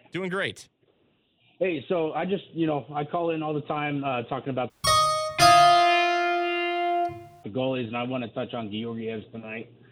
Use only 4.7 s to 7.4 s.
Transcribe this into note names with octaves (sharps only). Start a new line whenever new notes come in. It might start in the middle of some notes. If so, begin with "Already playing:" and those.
D#5 C#6
E4 F4 E5 D#6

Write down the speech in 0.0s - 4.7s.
Doing great. Hey, so I just, you know, I call in all the time uh, talking about